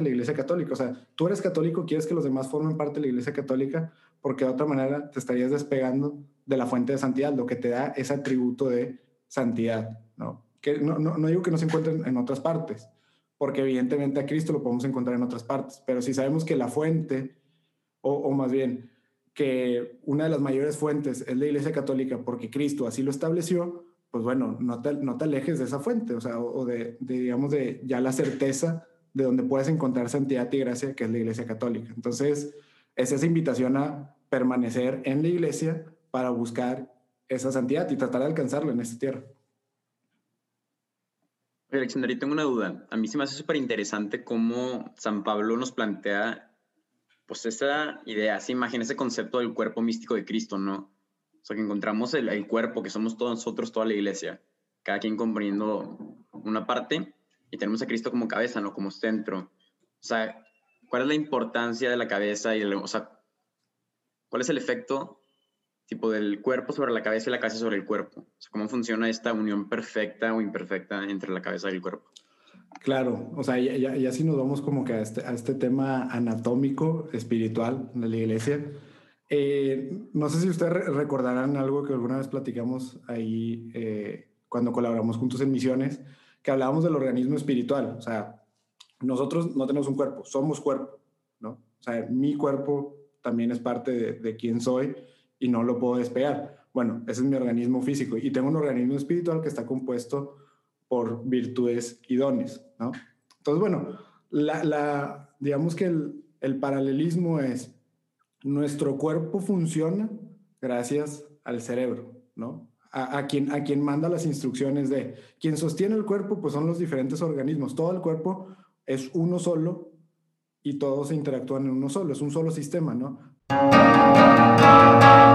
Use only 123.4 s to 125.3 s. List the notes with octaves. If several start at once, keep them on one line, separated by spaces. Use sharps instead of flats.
C#3
G3 A#3 D#4
C#3
G3 A#3 D#4
A#2
A#3 C#4 E4
A#2
A#3 C#4 E4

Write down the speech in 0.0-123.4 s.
la iglesia católica. O sea, tú eres católico, quieres que los demás formen parte de la iglesia católica, porque de otra manera te estarías despegando de la fuente de santidad, lo que te da ese atributo de santidad, ¿no? Que no, no, no digo que no se encuentren en otras partes, porque evidentemente a Cristo lo podemos encontrar en otras partes, pero si sabemos que la fuente, o, más bien que una de las mayores fuentes es la Iglesia Católica porque Cristo así lo estableció, pues bueno, no te, no te alejes de esa fuente, o sea, o de, digamos, de ya la certeza de donde puedes encontrar santidad y gracia, que es la Iglesia Católica. Entonces, es esa invitación a permanecer en la Iglesia para buscar esa santidad y tratar de alcanzarla en esta tierra. Alexander, tengo una duda. A mí se me hace súper interesante cómo San Pablo nos plantea, pues, esa idea, esa imagen, ese concepto del cuerpo místico de Cristo, ¿no? O sea, que encontramos el, cuerpo, que somos todos nosotros, toda la iglesia, cada quien componiendo una parte, y tenemos a Cristo como cabeza, ¿no? Como centro. O sea, ¿cuál es la importancia de la cabeza y, o sea, cuál es el efecto tipo del cuerpo sobre la cabeza y la cabeza sobre el cuerpo. O sea, cómo funciona esta unión perfecta o imperfecta entre la cabeza y el cuerpo. Claro, o sea, ya, ya, sí nos vamos como que a este, a este tema anatómico, espiritual de la iglesia. Eh, no sé si ustedes recordarán algo que alguna vez platicamos ahí eh, cuando colaboramos juntos en misiones, que hablábamos del organismo espiritual. O sea, nosotros no tenemos un cuerpo, somos cuerpo, ¿no? O sea, mi cuerpo también es parte de, de quién soy y no lo puedo despegar. Bueno, ese es mi organismo físico y tengo un organismo espiritual que está compuesto por virtudes y dones, ¿no? Entonces, bueno, la, digamos que el, el paralelismo es nuestro cuerpo funciona gracias al cerebro, ¿no? A, quien, a quien manda las instrucciones de quien sostiene el cuerpo, pues son los diferentes organismos. Todo el cuerpo es uno solo y todos interactúan en uno solo, es un solo sistema, ¿no?